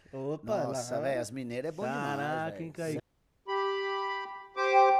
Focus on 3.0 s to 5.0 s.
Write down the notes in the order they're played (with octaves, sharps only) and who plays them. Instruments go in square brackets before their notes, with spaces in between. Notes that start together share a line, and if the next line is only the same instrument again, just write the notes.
[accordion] G4 B5
G4 C5 D6
[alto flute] G5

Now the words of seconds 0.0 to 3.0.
Opa, Nossa, lá- velho, as mineiras é bom Caraca, demais, hein. Kaique?